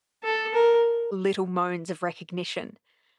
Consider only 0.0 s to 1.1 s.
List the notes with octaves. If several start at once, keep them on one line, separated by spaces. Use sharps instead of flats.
A4
A#4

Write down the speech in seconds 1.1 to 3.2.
little moans of recognition.